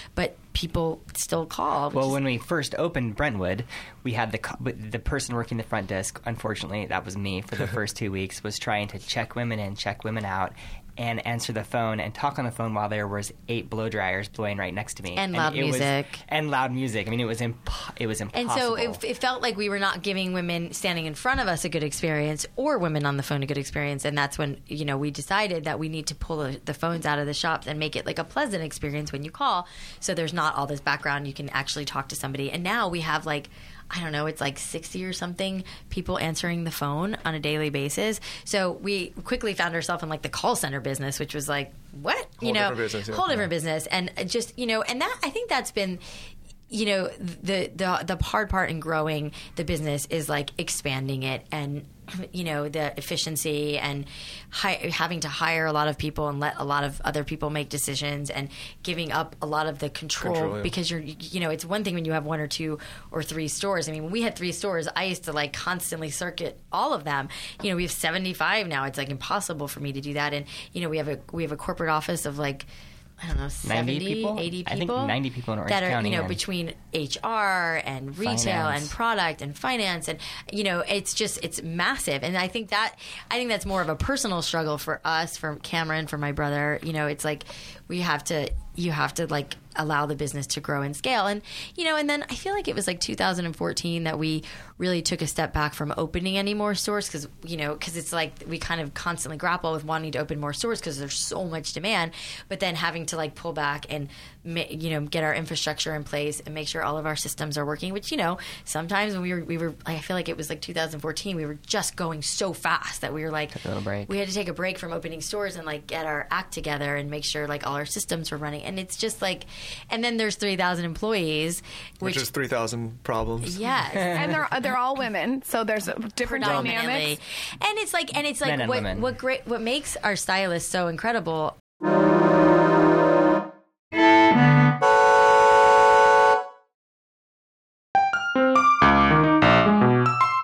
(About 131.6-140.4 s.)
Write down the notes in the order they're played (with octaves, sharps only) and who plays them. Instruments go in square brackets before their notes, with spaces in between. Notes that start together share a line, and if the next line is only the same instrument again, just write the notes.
[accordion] E3 F#3 G3 D#4 F4
[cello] E4 A4
D3 B3
[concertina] A4 B4 C#5 F#5
[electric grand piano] G5
F6
C4
D6
C#2
D#3
D#4
A#1
G#3
B2
E6
C6